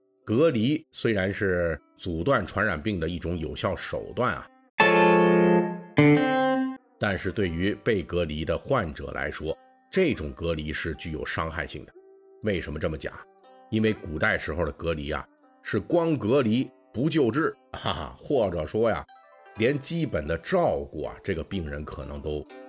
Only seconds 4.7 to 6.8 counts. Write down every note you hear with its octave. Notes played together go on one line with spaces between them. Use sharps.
F3 G#3 A4 C#5 A5
D3
C4